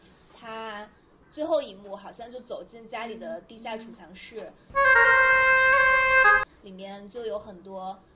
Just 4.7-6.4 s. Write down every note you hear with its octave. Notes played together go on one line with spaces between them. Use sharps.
C#5
C5
A#4
C5
C#5
C5
G#4